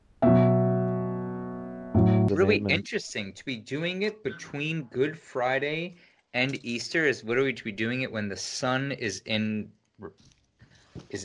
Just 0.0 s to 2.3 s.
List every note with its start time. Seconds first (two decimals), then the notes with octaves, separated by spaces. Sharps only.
0.22 B2 F#3 E5
1.94 A2 F#3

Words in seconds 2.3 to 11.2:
is really name interesting. To be doing it between Good Friday and Easter is literally to be doing it when the sun is in is